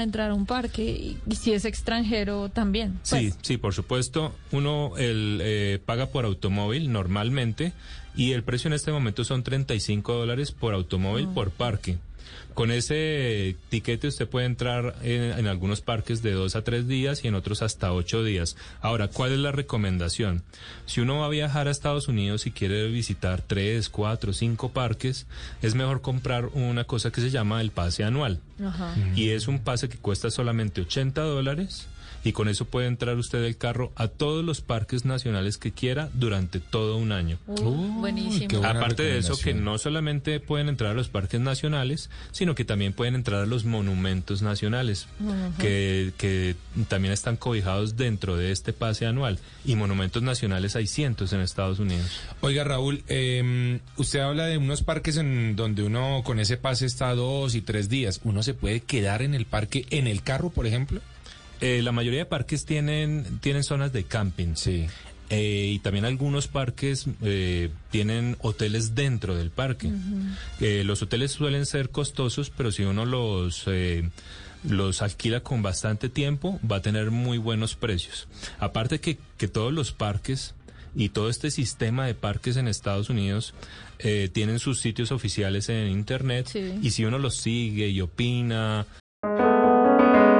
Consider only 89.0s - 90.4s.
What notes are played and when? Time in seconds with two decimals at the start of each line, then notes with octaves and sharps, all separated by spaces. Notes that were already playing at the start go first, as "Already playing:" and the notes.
89.23 G#3
89.39 B3
89.44 A3
89.64 B3
89.84 C#4
89.99 B3
90.14 G#3